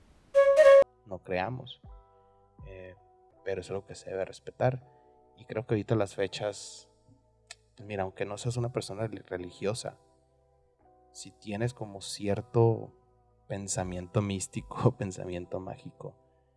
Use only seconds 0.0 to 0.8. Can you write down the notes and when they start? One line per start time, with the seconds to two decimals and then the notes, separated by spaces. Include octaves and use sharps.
0.35 C#5
0.57 D#5
0.64 C#5